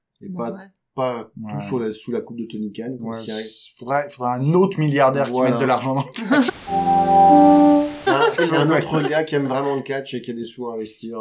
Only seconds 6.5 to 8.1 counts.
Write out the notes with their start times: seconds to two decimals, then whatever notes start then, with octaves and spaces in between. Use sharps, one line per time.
6.68 F2 G3 G5
7.30 D4